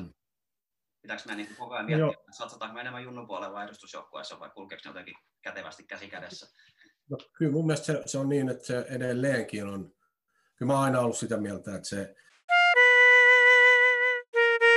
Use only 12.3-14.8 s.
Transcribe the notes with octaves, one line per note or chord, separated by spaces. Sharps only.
F5
B4
A#4
A#4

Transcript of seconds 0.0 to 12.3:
Mm. Pitääkö meidän niin koko ajan miettiä, Joo. että satsataanko me enemmän junnupuolella vai edustusjoukkueessa vai kulkeeko ne jotenkin kätevästi käsi kädessä? No, kyllä mun mielestä se, se, on niin, että se edelleenkin on, kyllä mä oon aina ollut sitä mieltä, että se